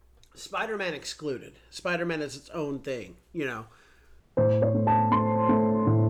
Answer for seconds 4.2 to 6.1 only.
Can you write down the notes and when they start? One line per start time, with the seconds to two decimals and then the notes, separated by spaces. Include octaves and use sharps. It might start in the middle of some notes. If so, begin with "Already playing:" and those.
4.37 A2 C5
4.62 C#5
4.74 A3
4.87 A5
5.11 A3 C6
5.49 A3
5.87 A2